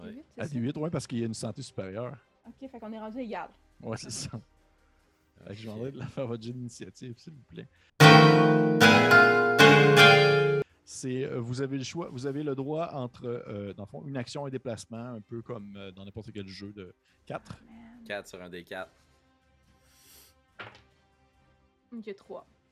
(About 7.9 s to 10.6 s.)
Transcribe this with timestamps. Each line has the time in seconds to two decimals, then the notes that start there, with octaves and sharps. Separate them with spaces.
8.00 D#3 F3 A3 F#4 B4 G5
8.81 A#2 B3 E4 G#4 G#5
9.11 F4
9.59 D3 F3 G#3 F#4 G#4 C5
9.97 G#4 D5 F5 G5 G#5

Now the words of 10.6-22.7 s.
C'est, euh, vous avez le choix, vous avez le droit entre, euh, dans le fond, une action et un déplacement, un peu comme euh, dans n'importe quel jeu de 4. 4 sur un D4. OK, 3.